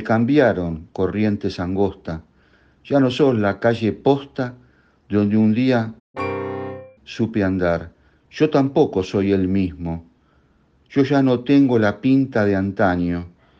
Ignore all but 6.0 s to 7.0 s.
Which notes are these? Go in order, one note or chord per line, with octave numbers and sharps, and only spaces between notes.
G2 C3 C4 G4 A#4 C#6 D7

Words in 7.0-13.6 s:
supe andar. Yo tampoco soy el mismo. Yo ya no tengo la pinta de antaño